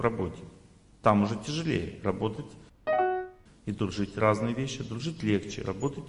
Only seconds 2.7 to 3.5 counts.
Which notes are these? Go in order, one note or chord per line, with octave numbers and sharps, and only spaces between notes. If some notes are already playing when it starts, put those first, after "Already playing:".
D#5
F#5
F#4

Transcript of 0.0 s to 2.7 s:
работе. Там уже тяжелее работать